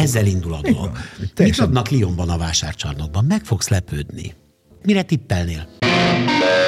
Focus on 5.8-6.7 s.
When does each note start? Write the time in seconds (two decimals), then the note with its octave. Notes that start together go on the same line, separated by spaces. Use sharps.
5.83 B2 F3
6.28 D4 A#5
6.41 A#4 C#5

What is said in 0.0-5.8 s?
Ezzel indul a dolog. Mit adnak Lyonban a vásárcsarnokban? Meg fogsz lepődni. Mire tippelnél?